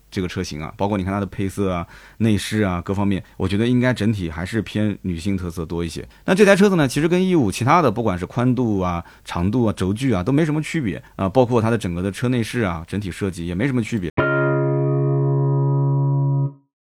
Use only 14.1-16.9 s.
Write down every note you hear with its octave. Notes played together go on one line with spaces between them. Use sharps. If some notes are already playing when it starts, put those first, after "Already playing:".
C#3 F4 D#5 F6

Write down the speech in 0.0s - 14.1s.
这个车型啊，包括你看它的配色啊、内饰啊各方面，我觉得应该整体还是偏女性特色多一些。那这台车子呢，其实跟一五其他的，不管是宽度啊、长度啊、轴距啊，都没什么区别啊。包括它的整个的车内饰啊，整体设计也没什么区别。